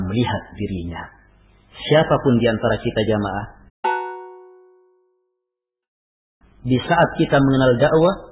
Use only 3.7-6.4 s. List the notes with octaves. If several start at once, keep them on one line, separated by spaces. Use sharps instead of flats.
F#4 B4 A5 A#5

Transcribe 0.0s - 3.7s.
melihat dirinya. Siapa pun di antara kita jamaah,